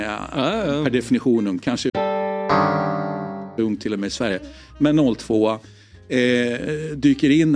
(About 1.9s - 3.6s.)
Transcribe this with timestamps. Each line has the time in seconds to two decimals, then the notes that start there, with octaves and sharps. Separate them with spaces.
1.95 G3 A4
2.50 G2 D3 D#3 C#4